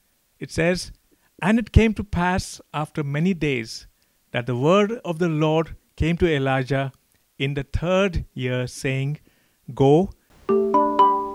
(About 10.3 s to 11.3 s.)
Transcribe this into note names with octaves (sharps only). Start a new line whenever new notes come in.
A3 G4
D4 B5
G4 B5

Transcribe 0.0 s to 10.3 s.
It says, And it came to pass after many days that the word of the Lord came to Elijah in the third year, saying, Go,